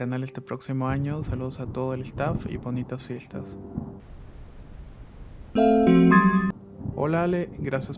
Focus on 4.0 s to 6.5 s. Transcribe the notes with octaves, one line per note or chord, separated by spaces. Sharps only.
A3 C4 A4 E5 F5
F3 A3 C4 F#4
F#3 G3 C6 D#6 G#6 A6